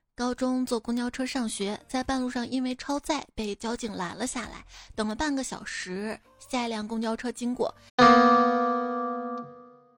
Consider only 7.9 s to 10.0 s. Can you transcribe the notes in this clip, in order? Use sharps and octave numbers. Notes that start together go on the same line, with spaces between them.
A#3 B3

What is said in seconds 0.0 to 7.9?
高中坐公交车上学，在半路上因为超载被交警拦了下来，等了半个小时，下一辆公交车经过，